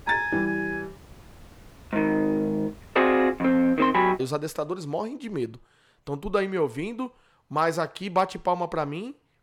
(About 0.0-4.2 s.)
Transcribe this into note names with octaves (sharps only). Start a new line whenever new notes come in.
G#5 A#5 A6
E3 G3
G#5
G#2 D#3
C4 F4 F#4 G#4 C5 D5
F2 C4
D#3 C4 C6
B1 F#3 G4 G#5 B5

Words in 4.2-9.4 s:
E os adestradores morrem de medo. Estão tudo aí me ouvindo, mas aqui bate palma para mim